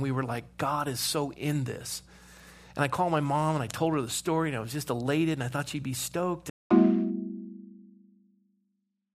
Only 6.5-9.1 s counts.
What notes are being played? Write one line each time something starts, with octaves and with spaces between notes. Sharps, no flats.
G3 A3 B3 E4 F#4